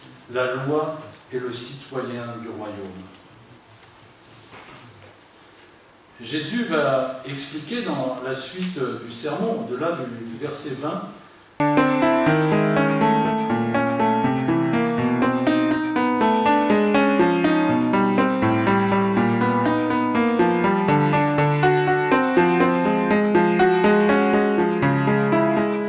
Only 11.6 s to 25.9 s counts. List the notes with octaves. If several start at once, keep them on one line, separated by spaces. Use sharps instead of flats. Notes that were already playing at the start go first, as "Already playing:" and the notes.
Already playing: D3 D4
C4
E4
D#3
G#3
C#4
A3
A3
A#2
C#4
A3
C3
E3
A#3
B2
C4
D#4
D#4
B3
A3
D4
G#3
C#4
F3
D#4
B2
G3
C4
A2
G3
G3
A#2
B3
D#4
B3
A#3
F3
G3
D3
D4
D3
F#4
F#4
C4
F3
C4
G#3
G#3
F3
F#4
G#3
C#4
G#3
F3
C#3
G#3
E4
G#3